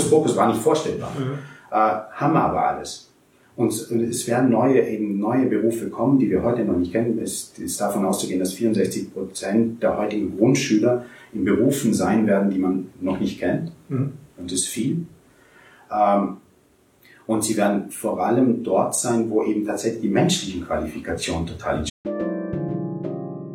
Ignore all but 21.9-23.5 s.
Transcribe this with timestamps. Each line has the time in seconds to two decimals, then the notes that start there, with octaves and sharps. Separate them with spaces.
22.05 G#3 D#4 F4 A#4 D5
22.20 F#3 B3 E4 F#4 C5 C#5
22.53 D3 E3 F3 F4 G#4
22.68 B2 F#3 E4 G#4
23.03 C#4 F4 G4 C#5 D#5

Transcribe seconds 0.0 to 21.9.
Fokus war nicht vorstellbar. Mhm. Äh, haben wir aber alles. Und, und, es werden neue, eben neue Berufe kommen, die wir heute noch nicht kennen. Es ist davon auszugehen, dass 64 Prozent der heutigen Grundschüler in Berufen sein werden, die man noch nicht kennt. Mhm. Und das ist viel. Ähm, und sie werden vor allem dort sein, wo eben tatsächlich die menschlichen Qualifikationen total ins